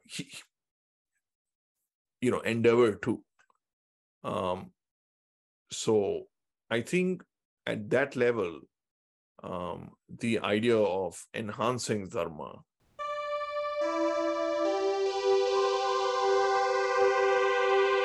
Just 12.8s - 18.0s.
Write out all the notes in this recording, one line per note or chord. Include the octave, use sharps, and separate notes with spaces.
D5
E4
E4
G4
B4
C5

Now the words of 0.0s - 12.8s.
he, you know, endeavor to. Um, so I think at that level, um, the idea of enhancing dharma